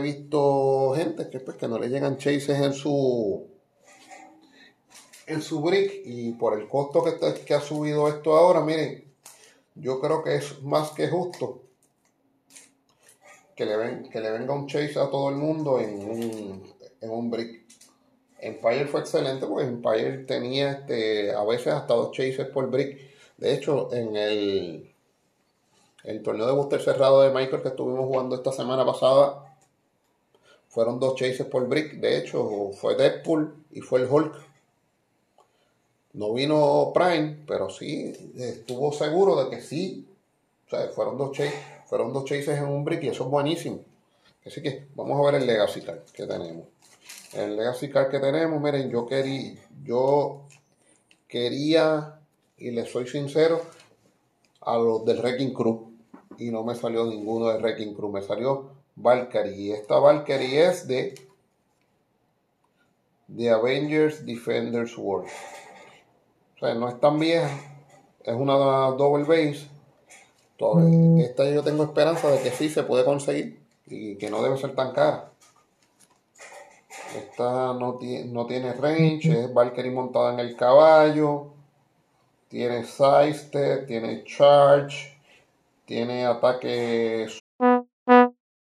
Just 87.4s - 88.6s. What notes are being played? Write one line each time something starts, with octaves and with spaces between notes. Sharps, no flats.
B3
B3